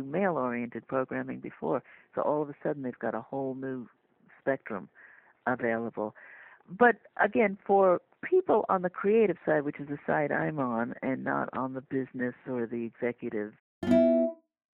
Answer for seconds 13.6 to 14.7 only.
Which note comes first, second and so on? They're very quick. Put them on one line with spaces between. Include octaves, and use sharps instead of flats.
F4 B3 E4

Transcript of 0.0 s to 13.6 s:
male-oriented programming before. So all of a sudden, they've got a whole new spectrum available. But again, for people on the creative side, which is the side I'm on, and not on the business or the executive